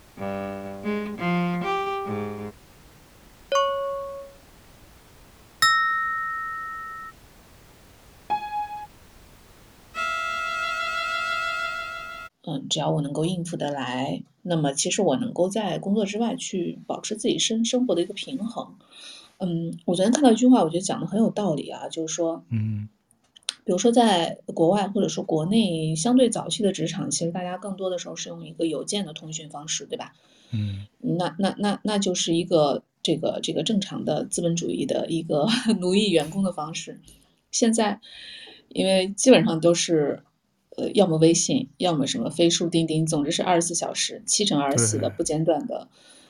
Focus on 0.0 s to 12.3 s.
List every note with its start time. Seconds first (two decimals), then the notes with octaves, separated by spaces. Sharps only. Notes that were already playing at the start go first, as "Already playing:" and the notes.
0.18 G2
0.84 G#3
1.18 F3
1.64 G4
2.05 G#2
3.52 C#5 C#6
5.62 E6 A#6
8.30 G#5
9.95 E5 F5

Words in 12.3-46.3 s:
嗯，只要我能够应付得来，那么其实我能够在工作之外去保持自己生生活的一个平衡。嗯，我昨天看到一句话，我觉得讲的很有道理啊，就是说，嗯，比如说在国外或者说国内相对早期的职场，其实大家更多的时候是用一个邮件的通讯方式，对吧？嗯，那那那那就是一个这个这个正常的资本主义的一个奴役员工的方式。现在，因为基本上都是。呃，要么微信，要么什么飞书、钉钉，总之是二十四小时、七乘二十四的不间断的，